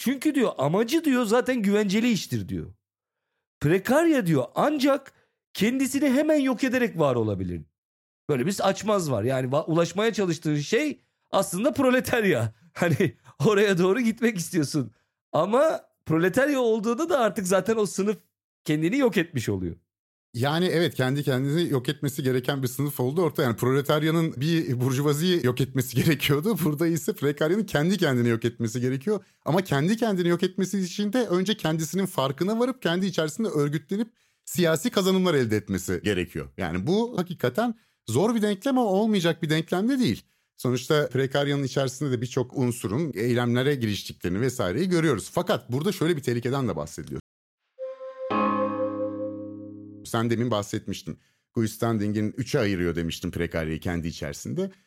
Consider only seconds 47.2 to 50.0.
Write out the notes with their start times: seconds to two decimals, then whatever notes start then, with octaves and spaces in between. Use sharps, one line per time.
47.80 C5
48.30 G#2 C#4